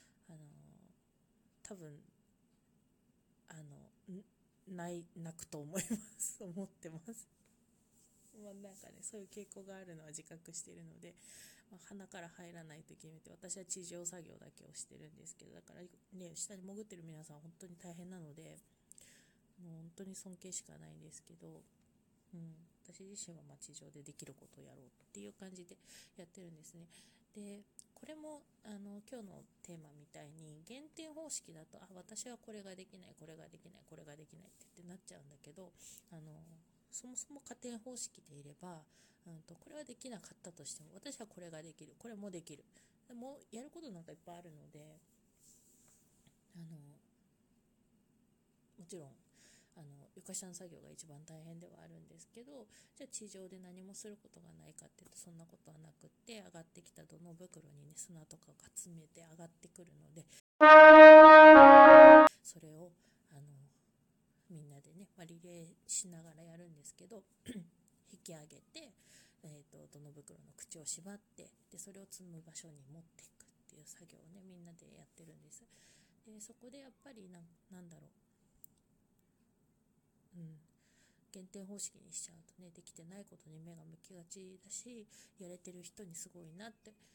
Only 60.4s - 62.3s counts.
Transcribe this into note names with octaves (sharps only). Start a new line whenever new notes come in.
D#4
D#4
D#4
C#4
D#4